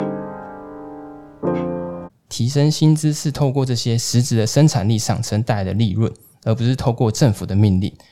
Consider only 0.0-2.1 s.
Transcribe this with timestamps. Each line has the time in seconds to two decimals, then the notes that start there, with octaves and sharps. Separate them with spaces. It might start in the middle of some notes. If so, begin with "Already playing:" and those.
Already playing: D3 G3 C4 D#4 G#4
1.43 F2 D3 F3 C4